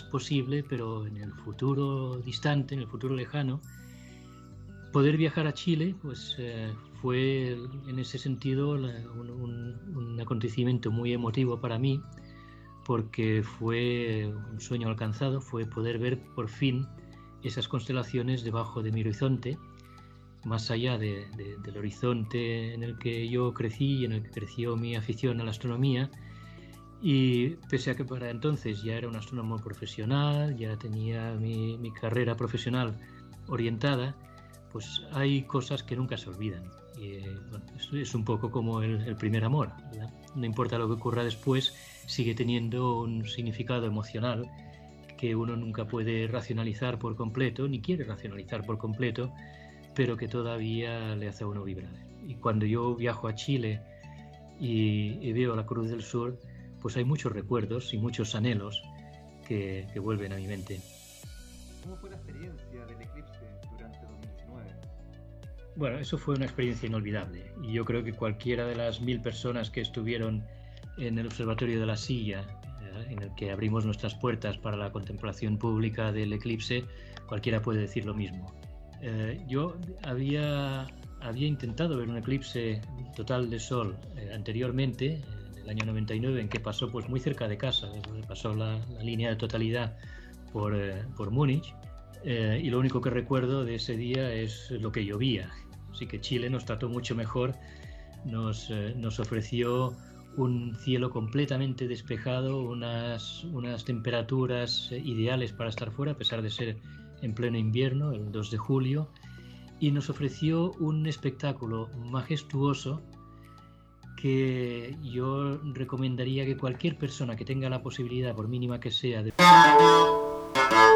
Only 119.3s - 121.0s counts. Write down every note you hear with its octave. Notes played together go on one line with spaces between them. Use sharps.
F3
E3
D3
E3
C3
A2